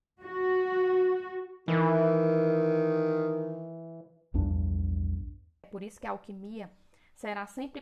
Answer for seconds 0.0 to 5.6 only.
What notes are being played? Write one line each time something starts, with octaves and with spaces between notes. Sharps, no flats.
F#4
D#3 E3
A#1 E2 G2 D4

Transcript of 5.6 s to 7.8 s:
por isso que a alquimia será sempre